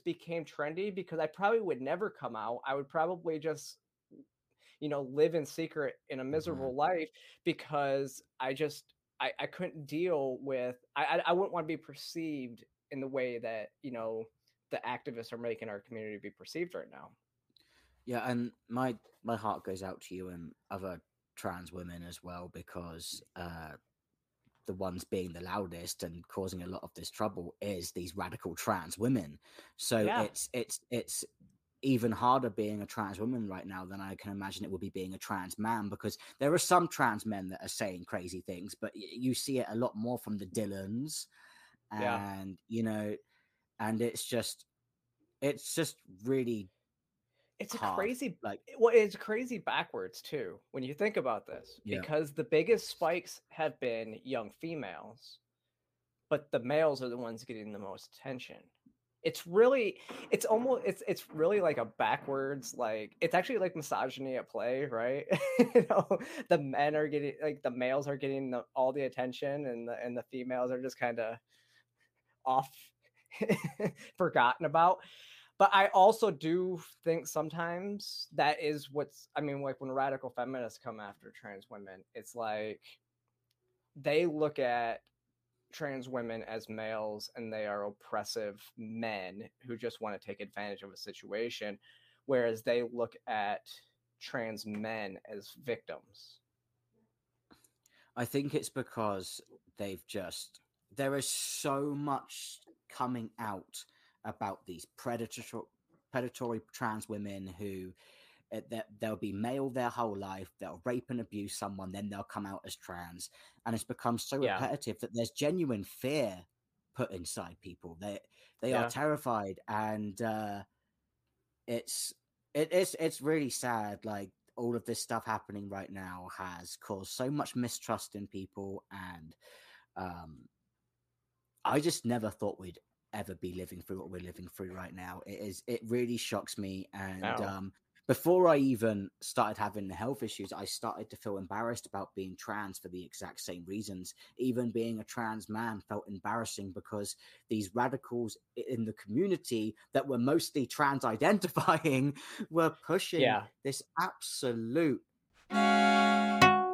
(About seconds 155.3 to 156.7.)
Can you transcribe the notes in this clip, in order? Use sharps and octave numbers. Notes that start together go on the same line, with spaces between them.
G#3 C#4 F#4 F5
F#4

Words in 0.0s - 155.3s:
became trendy because I probably would never come out. I would probably just, you know, live in secret in a miserable mm-hmm. life because I just I, I couldn't deal with I I wouldn't want to be perceived in the way that you know the activists are making our community be perceived right now. Yeah, and my my heart goes out to you and other trans women as well because uh, the ones being the loudest and causing a lot of this trouble is these radical trans women. So yeah. it's it's it's even harder being a trans woman right now than I can imagine it would be being a trans man because there are some trans men that are saying crazy things, but you see it a lot more from the Dylans, and yeah. you know, and it's just it's just really it's a crazy like well it's crazy backwards too when you think about this yeah. because the biggest spikes have been young females but the males are the ones getting the most attention it's really it's almost it's it's really like a backwards like it's actually like misogyny at play right? You know the men are getting like the males are getting the, all the attention and the and the females are just kind of off forgotten about. But I also do think sometimes that is what's I mean, like when radical feminists come after trans women, it's like they look at trans women as males and they are oppressive men who just want to take advantage of a situation, whereas they look at trans men as victims. I think it's because they've just there is so much coming out about these predatory predatory trans women who uh, they'll be male their whole life they'll rape and abuse someone then they'll come out as trans and it's become so yeah. repetitive that there's genuine fear put inside people they they yeah. are terrified and uh it's it is it's really sad like all of this stuff happening right now has caused so much mistrust in people and um i just never thought we'd ever be living through what we're living through right now. It is it really shocks me. And um, before I even started having the health issues, I started to feel embarrassed about being trans for the exact same reasons. Even being a trans man felt embarrassing because these radicals in the community that were mostly trans identifying were pushing yeah. this absolute